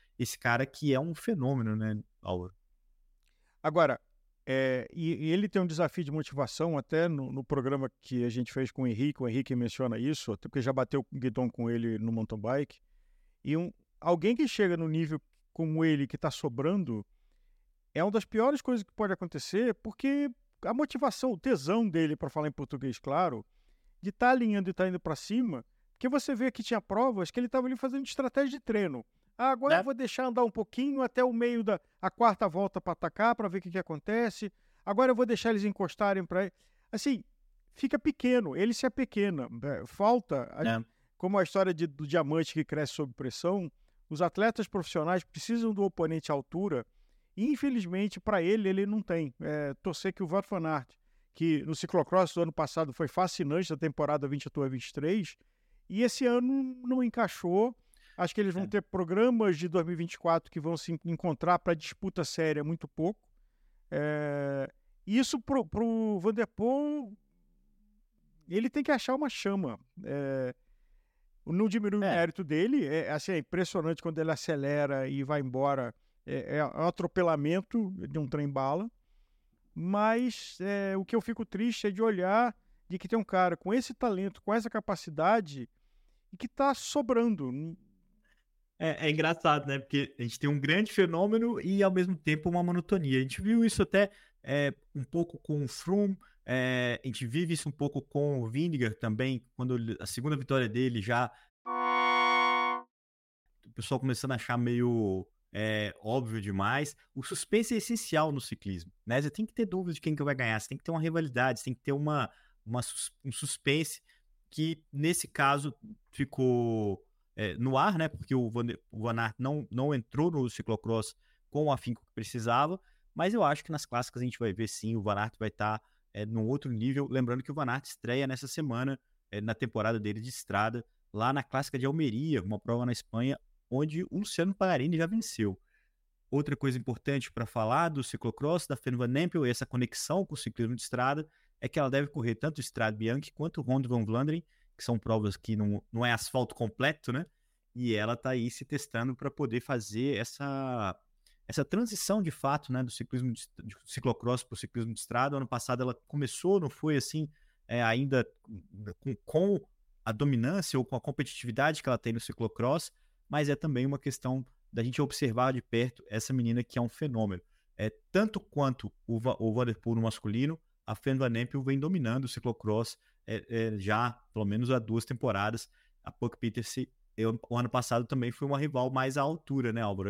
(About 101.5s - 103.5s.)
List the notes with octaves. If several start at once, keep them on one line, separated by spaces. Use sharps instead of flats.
B3 F4 A#5 C6 C#6